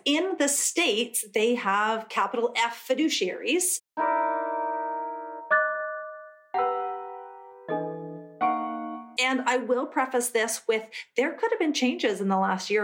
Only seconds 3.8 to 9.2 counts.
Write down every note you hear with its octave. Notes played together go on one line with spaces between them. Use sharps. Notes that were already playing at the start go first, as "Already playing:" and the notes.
D#4 E4 A#4 D5
D#5 D6 F#6 A6
G4 B4 F#5 A#5 E6
E3 D4 A4 D#5
A#3 D#4 F5 F#5 C#6 D7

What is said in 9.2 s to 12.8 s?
And i will preface this with there could have been changes in the last year